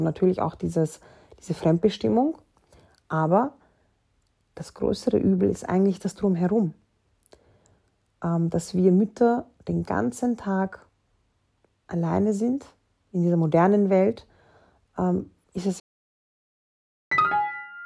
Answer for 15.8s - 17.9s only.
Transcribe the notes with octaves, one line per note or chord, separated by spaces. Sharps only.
B6
D#6
F6
G#5